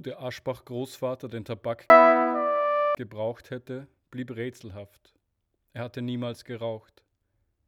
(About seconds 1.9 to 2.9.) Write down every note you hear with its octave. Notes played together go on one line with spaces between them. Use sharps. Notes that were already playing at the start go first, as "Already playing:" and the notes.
Already playing: B3 E4 E5
D5